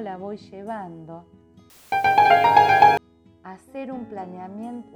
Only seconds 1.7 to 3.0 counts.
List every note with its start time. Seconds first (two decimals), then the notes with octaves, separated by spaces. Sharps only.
1.92 G5
2.04 G5
2.18 G#5
2.25 G5
2.30 F5
2.44 A#5
2.57 G#5
2.69 G5
2.82 G#5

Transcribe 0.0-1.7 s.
la voy llevando